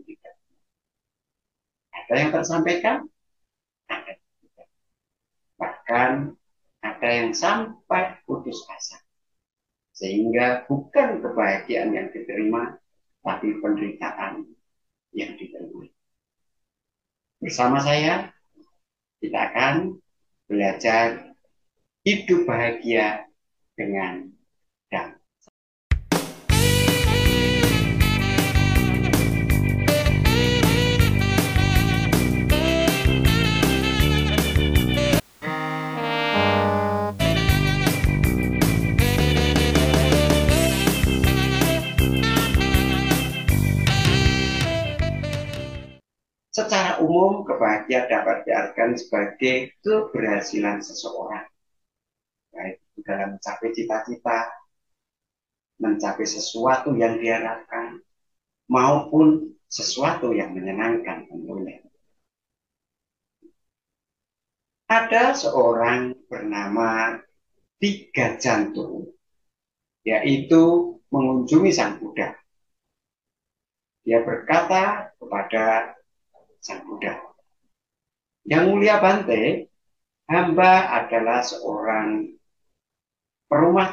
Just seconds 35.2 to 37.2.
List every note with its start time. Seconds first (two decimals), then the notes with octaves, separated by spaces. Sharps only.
35.42 D#3 C4
35.94 A#3 D4
36.33 G2 G#3